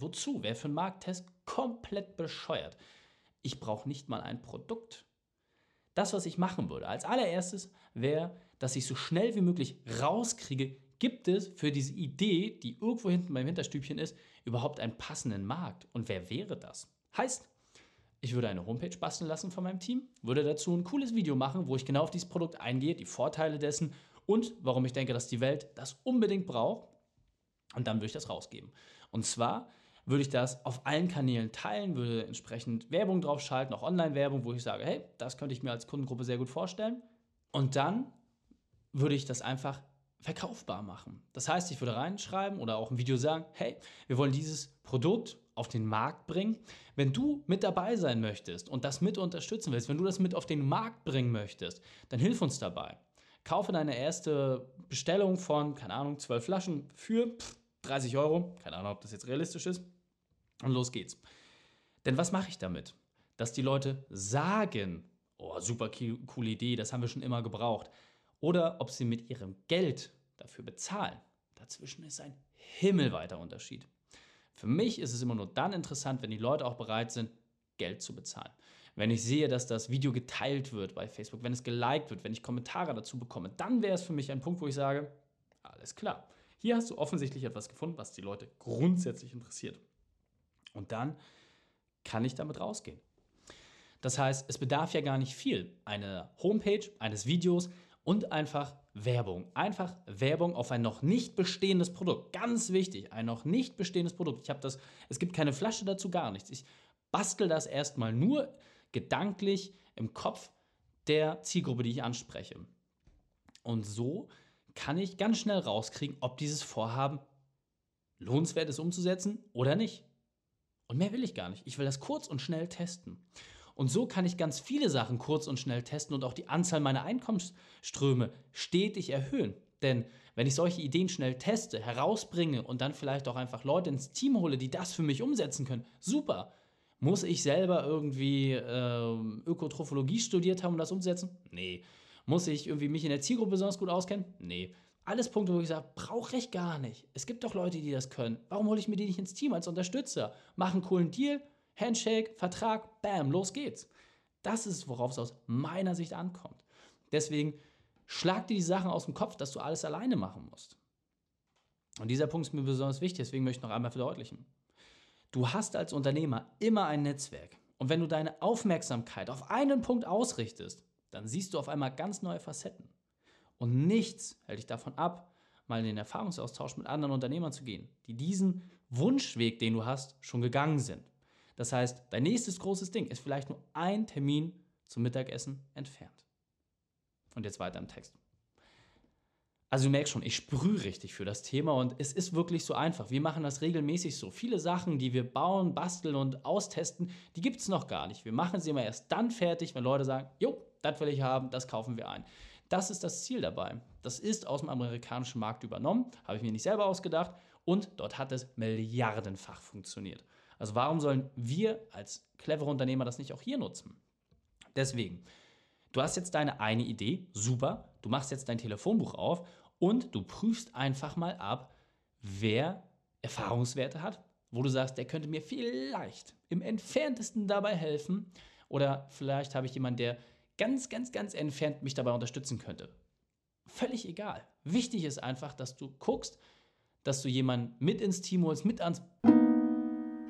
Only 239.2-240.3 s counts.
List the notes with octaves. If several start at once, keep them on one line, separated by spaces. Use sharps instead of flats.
A#3 B3 D#4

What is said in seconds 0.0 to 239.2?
Wozu? Wer für einen Markttest komplett bescheuert. Ich brauche nicht mal ein Produkt. Das, was ich machen würde, als allererstes wäre, dass ich so schnell wie möglich rauskriege, gibt es für diese Idee, die irgendwo hinten beim Hinterstübchen ist, überhaupt einen passenden Markt? Und wer wäre das? Heißt, ich würde eine Homepage basteln lassen von meinem Team, würde dazu ein cooles Video machen, wo ich genau auf dieses Produkt eingehe, die Vorteile dessen und warum ich denke, dass die Welt das unbedingt braucht und dann würde ich das rausgeben. Und zwar würde ich das auf allen Kanälen teilen, würde entsprechend Werbung draufschalten, auch Online-Werbung, wo ich sage, hey, das könnte ich mir als Kundengruppe sehr gut vorstellen. Und dann würde ich das einfach verkaufbar machen. Das heißt, ich würde reinschreiben oder auch ein Video sagen, hey, wir wollen dieses Produkt auf den Markt bringen. Wenn du mit dabei sein möchtest und das mit unterstützen willst, wenn du das mit auf den Markt bringen möchtest, dann hilf uns dabei. Kaufe deine erste Bestellung von, keine Ahnung, 12 Flaschen für 30 Euro. Keine Ahnung, ob das jetzt realistisch ist. Und los geht's. Denn was mache ich damit? Dass die Leute sagen, oh, super coole Idee, das haben wir schon immer gebraucht. Oder ob sie mit ihrem Geld dafür bezahlen. Dazwischen ist ein himmelweiter Unterschied. Für mich ist es immer nur dann interessant, wenn die Leute auch bereit sind, Geld zu bezahlen. Wenn ich sehe, dass das Video geteilt wird bei Facebook, wenn es geliked wird, wenn ich Kommentare dazu bekomme, dann wäre es für mich ein Punkt, wo ich sage, alles klar. Hier hast du offensichtlich etwas gefunden, was die Leute grundsätzlich interessiert. Und dann kann ich damit rausgehen. Das heißt, es bedarf ja gar nicht viel. Eine Homepage, eines Videos und einfach Werbung. Einfach Werbung auf ein noch nicht bestehendes Produkt. Ganz wichtig, ein noch nicht bestehendes Produkt. Ich habe das, es gibt keine Flasche dazu, gar nichts. Ich bastel das erstmal nur gedanklich im Kopf der Zielgruppe, die ich anspreche. Und so kann ich ganz schnell rauskriegen, ob dieses Vorhaben lohnenswert ist umzusetzen oder nicht. Und mehr will ich gar nicht. Ich will das kurz und schnell testen. Und so kann ich ganz viele Sachen kurz und schnell testen und auch die Anzahl meiner Einkommensströme stetig erhöhen. Denn wenn ich solche Ideen schnell teste, herausbringe und dann vielleicht auch einfach Leute ins Team hole, die das für mich umsetzen können, super. Muss ich selber irgendwie äh, Ökotrophologie studiert haben, um das umzusetzen? Nee. Muss ich irgendwie mich in der Zielgruppe besonders gut auskennen? Nee. Alles Punkte, wo ich sage, brauche ich gar nicht. Es gibt doch Leute, die das können. Warum hole ich mir die nicht ins Team als Unterstützer? Mach einen coolen Deal, Handshake, Vertrag, bam, los geht's. Das ist, worauf es aus meiner Sicht ankommt. Deswegen schlag dir die Sachen aus dem Kopf, dass du alles alleine machen musst. Und dieser Punkt ist mir besonders wichtig, deswegen möchte ich noch einmal verdeutlichen. Du hast als Unternehmer immer ein Netzwerk. Und wenn du deine Aufmerksamkeit auf einen Punkt ausrichtest, dann siehst du auf einmal ganz neue Facetten. Und nichts hält dich davon ab, mal in den Erfahrungsaustausch mit anderen Unternehmern zu gehen, die diesen Wunschweg, den du hast, schon gegangen sind. Das heißt, dein nächstes großes Ding ist vielleicht nur ein Termin zum Mittagessen entfernt. Und jetzt weiter im Text. Also du merkst schon, ich sprühe richtig für das Thema und es ist wirklich so einfach. Wir machen das regelmäßig so. Viele Sachen, die wir bauen, basteln und austesten, die gibt es noch gar nicht. Wir machen sie immer erst dann fertig, wenn Leute sagen, jo, das will ich haben, das kaufen wir ein. Das ist das Ziel dabei. Das ist aus dem amerikanischen Markt übernommen, habe ich mir nicht selber ausgedacht und dort hat es milliardenfach funktioniert. Also warum sollen wir als clevere Unternehmer das nicht auch hier nutzen? Deswegen, du hast jetzt deine eine Idee, super, du machst jetzt dein Telefonbuch auf und du prüfst einfach mal ab, wer Erfahrungswerte hat, wo du sagst, der könnte mir vielleicht im entferntesten dabei helfen. Oder vielleicht habe ich jemanden, der ganz, ganz, ganz entfernt mich dabei unterstützen könnte. Völlig egal. Wichtig ist einfach, dass du guckst, dass du jemanden mit ins Team holst, mit, ans,